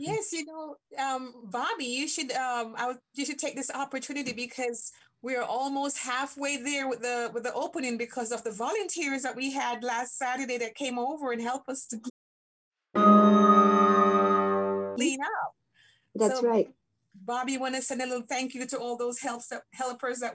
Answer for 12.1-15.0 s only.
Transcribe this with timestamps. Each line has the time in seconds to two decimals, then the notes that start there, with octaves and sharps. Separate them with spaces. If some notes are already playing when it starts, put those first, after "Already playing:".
12.95 G2 G#3 D#6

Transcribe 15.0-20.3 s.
clean up. That's so, right. Bobbi, want to send a little thank you to all those helps that, helpers that